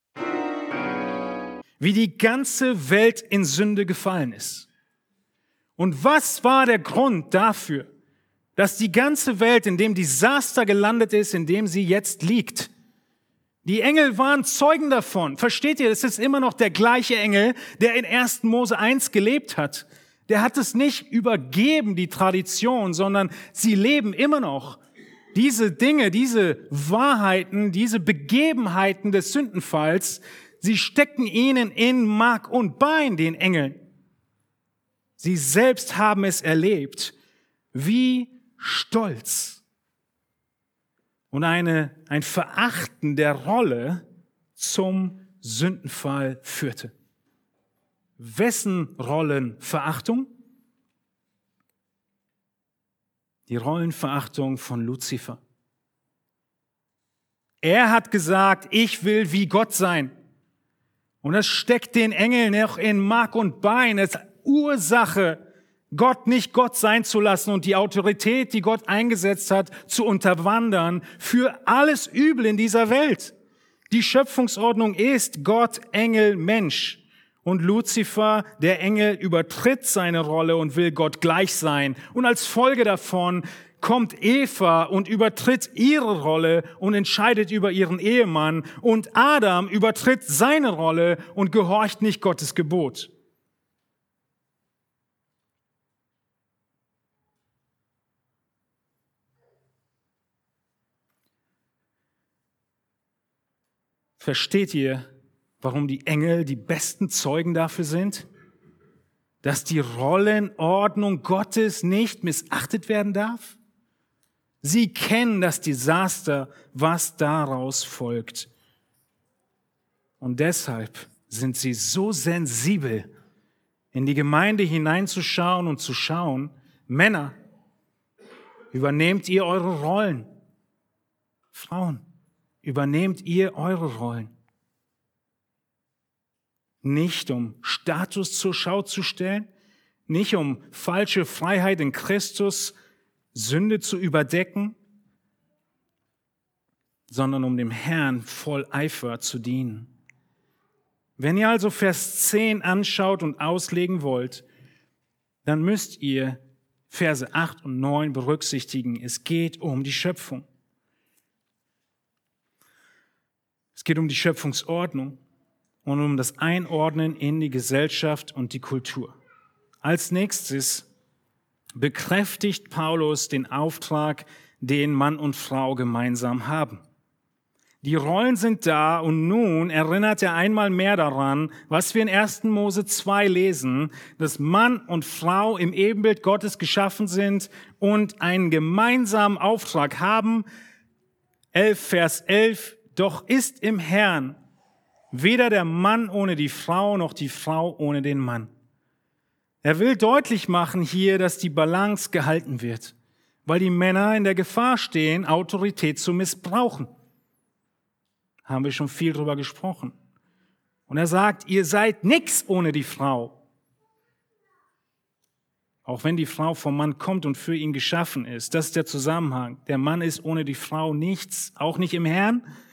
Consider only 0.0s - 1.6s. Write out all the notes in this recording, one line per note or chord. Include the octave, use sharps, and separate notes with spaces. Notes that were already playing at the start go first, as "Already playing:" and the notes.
C4 D4 D#4 F4 F#4 A#4 E5
B1 B2 B3 C#4 G#4 C#5 F5 G5